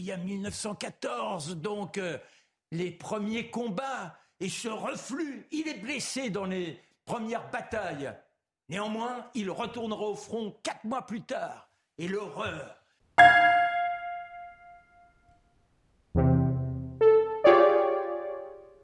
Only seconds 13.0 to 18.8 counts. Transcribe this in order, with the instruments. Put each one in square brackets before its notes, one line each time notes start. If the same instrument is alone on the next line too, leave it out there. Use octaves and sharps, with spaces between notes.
[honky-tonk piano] F5 G#6
[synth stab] E2 C3
A4
F4 G4 G#4 C#5 D5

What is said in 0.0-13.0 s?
y a 1914, donc euh, les premiers combats et ce reflux. Il est blessé dans les premières batailles. Néanmoins, il retournera au front quatre mois plus tard. Et l'horreur